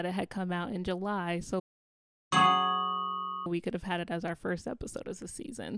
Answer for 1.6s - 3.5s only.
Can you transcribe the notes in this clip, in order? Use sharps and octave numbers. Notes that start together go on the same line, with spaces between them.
F#3 G#4 C#5 C#6 D#6 F#7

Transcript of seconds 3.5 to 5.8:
we could have had it as our first episode of the season.